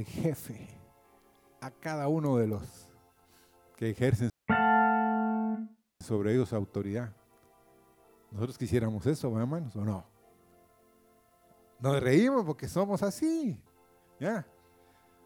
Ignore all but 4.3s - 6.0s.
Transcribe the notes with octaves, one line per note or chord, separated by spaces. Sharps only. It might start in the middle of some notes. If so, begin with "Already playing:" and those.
A3 F5 F#5 A5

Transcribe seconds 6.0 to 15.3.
sobre ellos autoridad. Nosotros quisiéramos eso, hermanos, o no. Nos reímos porque somos así. ¿ya?